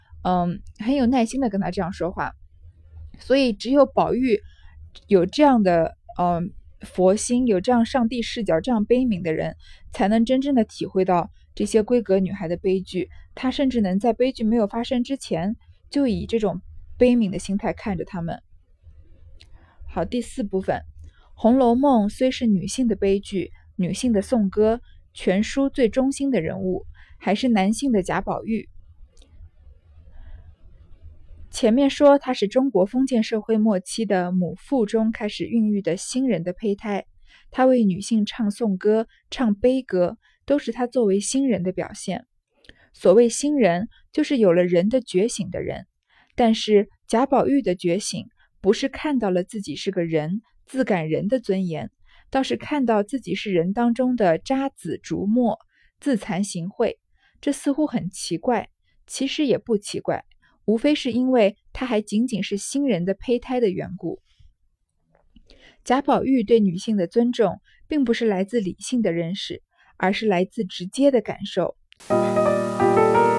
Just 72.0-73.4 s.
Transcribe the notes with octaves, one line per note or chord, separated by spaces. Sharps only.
A#2 G3 D#5
D#5
D5
A#2 G3 G4
A4
A#4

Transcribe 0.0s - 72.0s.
嗯，很有耐心的跟他这样说话。所以，只有宝玉有这样的嗯佛心，有这样上帝视角、这样悲悯的人，才能真正的体会到这些闺阁女孩的悲剧。他甚至能在悲剧没有发生之前，就以这种悲悯的心态看着他们。好，第四部分，《红楼梦》虽是女性的悲剧、女性的颂歌，全书最中心的人物还是男性的贾宝玉。前面说他是中国封建社会末期的母腹中开始孕育的新人的胚胎，他为女性唱颂歌、唱悲歌，都是他作为新人的表现。所谓新人，就是有了人的觉醒的人。但是贾宝玉的觉醒，不是看到了自己是个人，自感人的尊严，倒是看到自己是人当中的渣滓竹末，自惭形秽。这似乎很奇怪，其实也不奇怪。无非是因为他还仅仅是新人的胚胎的缘故。贾宝玉对女性的尊重，并不是来自理性的认识，而是来自直接的感受。